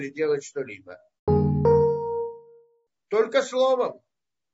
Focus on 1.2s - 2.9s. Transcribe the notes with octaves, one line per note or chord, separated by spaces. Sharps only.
F2 D3 G3 A#3 G#4
A#4